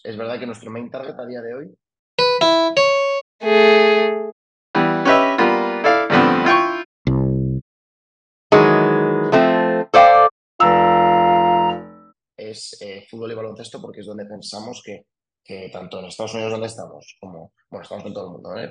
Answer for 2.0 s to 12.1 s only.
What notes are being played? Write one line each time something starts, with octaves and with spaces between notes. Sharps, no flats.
B4
E4
C#5
A3 G#4
E3 G3 B3
C#4 G4 B4 D#5 E5
G3 A#3 B3 F4
E4 A4 D5 F5
G2 D3 F3 A3 B3 C4
E4 F4 G5 C#6
C2
D#3 E3 F#3 G#3
F3 A3 C4
A4 C5 D5 F5 G5
F1 F4 A#5 E6